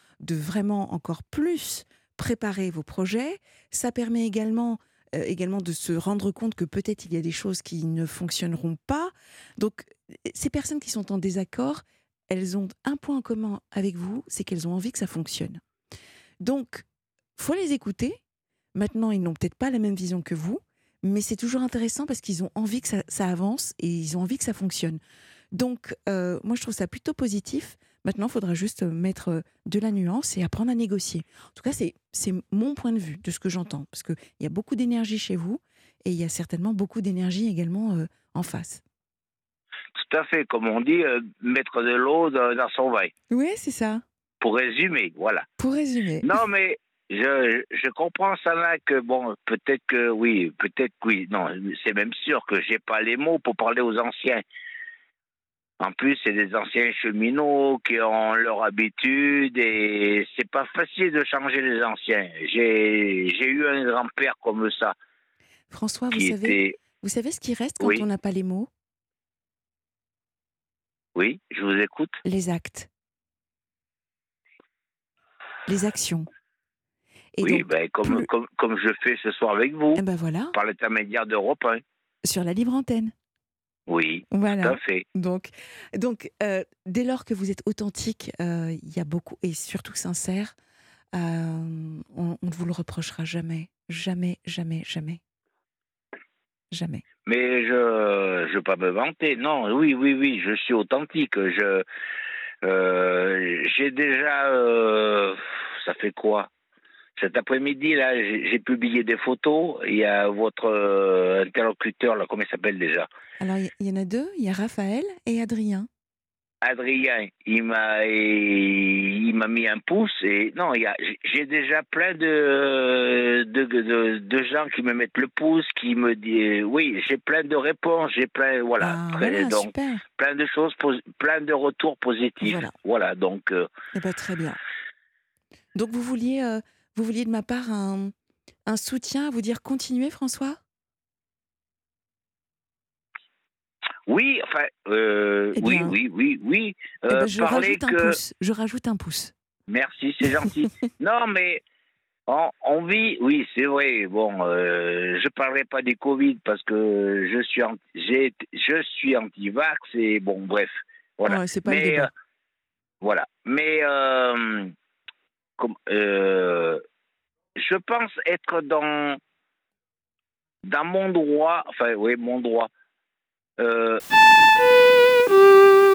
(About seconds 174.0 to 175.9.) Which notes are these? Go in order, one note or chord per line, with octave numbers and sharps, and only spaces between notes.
A5
B4
G4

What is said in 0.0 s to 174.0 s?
de vraiment encore plus préparer vos projets. Ça permet également, euh, également de se rendre compte que peut-être il y a des choses qui ne fonctionneront pas. Donc, ces personnes qui sont en désaccord, elles ont un point en commun avec vous, c'est qu'elles ont envie que ça fonctionne. Donc, faut les écouter. Maintenant, ils n'ont peut-être pas la même vision que vous, mais c'est toujours intéressant parce qu'ils ont envie que ça, ça avance et ils ont envie que ça fonctionne. Donc, euh, moi, je trouve ça plutôt positif. Maintenant, il faudra juste mettre euh, de la nuance et apprendre à négocier. En tout cas, c'est mon point de vue de ce que j'entends, parce qu'il y a beaucoup d'énergie chez vous et il y a certainement beaucoup d'énergie également euh, en face. Tout à fait, comme on dit, euh, mettre de l'eau dans, dans son vin. Oui, c'est ça. Pour résumer, voilà. Pour résumer. Non, mais je, je comprends ça là que bon, peut-être que oui, peut-être que oui. Non, c'est même sûr que j'ai pas les mots pour parler aux anciens. En plus, c'est des anciens cheminots qui ont leur habitude et c'est pas facile de changer les anciens. J'ai j'ai eu un grand-père comme ça François, vous savez, était vous savez ce qui reste quand Oui. on n'a pas les mots? Oui, je vous écoute. Les actes. Les actions. Et oui, donc, ben, comme, plus- comme comme je fais ce soir avec vous eh ben voilà, par l'intermédiaire d'Europe 1. sur la libre antenne. Oui, tout Voilà. à fait. Donc, donc euh, dès lors que vous êtes authentique, euh, il y a beaucoup, et surtout sincère, euh, on on ne vous le reprochera jamais. Jamais, jamais, jamais. Jamais. Mais je je veux pas me vanter. Non, oui, oui, oui, je suis authentique. Je j'ai déjà ça fait quoi? Cet après-midi là, j'ai publié des photos. Il y a votre euh, interlocuteur là, comment il s'appelle déjà? Alors, il y, en a deux, il y a Raphaël et Adrien. Adrien, il m'a il m'a mis un pouce et non, il y a j'ai déjà plein de de, de de gens qui me mettent le pouce, qui me disent oui, j'ai plein de réponses, j'ai plein voilà, Ah, très- voilà, donc super. plein de choses, plein de retours positifs. Voilà. Voilà, donc euh, Eh ben, très bien. Donc, vous vouliez, euh, vous vouliez de ma part un, un soutien à vous dire continuez, François? Oui, enfin, euh, Eh oui, bien, oui, oui, oui. Eh Euh, ben, je parler rajoute un que pouce. Je rajoute un pouce. Merci, c'est gentil. non, mais on, on vit, oui, c'est vrai. Bon, euh, je parlerai pas des Covid parce que je suis, anti- j'ai, je suis anti-vax et bon, bref, voilà. Ouais, c'est pas le Mais débat. euh, voilà. Mais euh, je pense être dans dans mon droit, enfin oui, mon droit, euh,